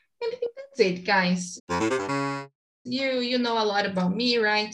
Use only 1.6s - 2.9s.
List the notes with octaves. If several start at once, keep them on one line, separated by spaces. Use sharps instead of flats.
F2
A2
C3
G2
C#3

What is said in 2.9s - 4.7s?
You you know a lot about me, right?